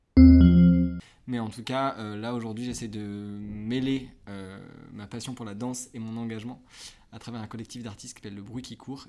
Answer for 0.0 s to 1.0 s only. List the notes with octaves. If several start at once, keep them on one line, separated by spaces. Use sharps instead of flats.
D#2 C4
F3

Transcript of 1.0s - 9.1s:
Mais en tout cas, euh, là, aujourd'hui, j'essaie de mêler euh, ma passion pour la danse et mon engagement à travers un collectif d'artistes qui s'appelle Le Bruit qui court.